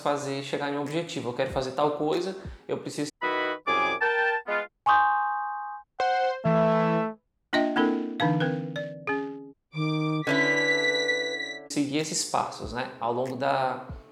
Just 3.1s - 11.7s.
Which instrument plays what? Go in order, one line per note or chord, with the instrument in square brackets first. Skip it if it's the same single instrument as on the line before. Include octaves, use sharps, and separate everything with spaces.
[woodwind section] D#3 D#4 E4 F#4 B4 B5
C2 F#2 G3 G#4 G#5 D6
A#4 G5 A5
G#3 B3 F4
[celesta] G#5 C6 C#6 D#6 G6
[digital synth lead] C5 [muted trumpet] F#5
[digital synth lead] E3 [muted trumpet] A3 [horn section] E5
[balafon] A#3 D4 F4 D#5 E5 G5
A#3 C4 D4 E4 A4 A#4
D3 E3 D4 D#4 F5
C4 A#4 B4
D5
C#4 G#4
[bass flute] D#3 [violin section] D6
[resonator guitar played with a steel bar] D3 C#4 E4 [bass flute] B4 [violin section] B6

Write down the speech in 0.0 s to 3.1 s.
fazer chegar em um objetivo. Eu quero fazer tal coisa, eu preciso